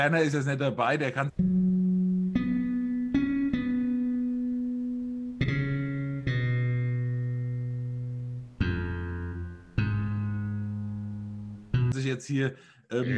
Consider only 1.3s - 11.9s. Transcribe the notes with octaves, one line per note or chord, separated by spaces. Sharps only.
F#3
B3
C#4
B3
B2
C#3
B2
F2
G#2
B2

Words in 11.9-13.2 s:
sich jetzt hier ähm,